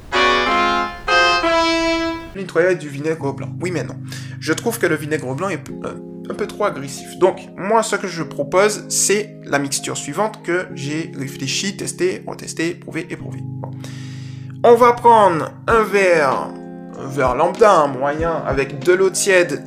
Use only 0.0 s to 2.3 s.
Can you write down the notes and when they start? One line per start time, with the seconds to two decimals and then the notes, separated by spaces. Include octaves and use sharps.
0.13 C#3 B3 C#4 F#4 G#4 D5
0.46 G#3 C4 F4
1.08 F#3 F4 G#4 C5
1.42 E4